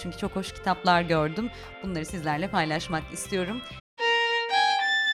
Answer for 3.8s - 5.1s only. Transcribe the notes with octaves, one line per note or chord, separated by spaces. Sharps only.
A#4
G5 G#5
A6